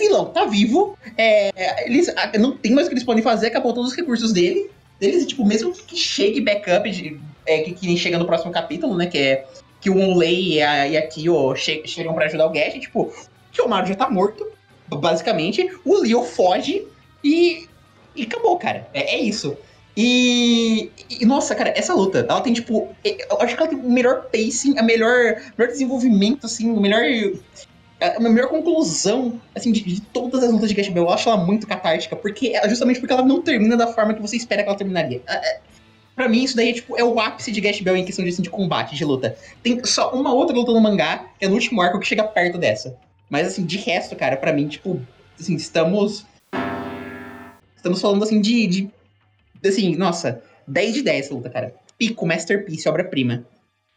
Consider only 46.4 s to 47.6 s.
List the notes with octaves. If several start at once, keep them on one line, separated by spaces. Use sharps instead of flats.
E2 G2 C3 G3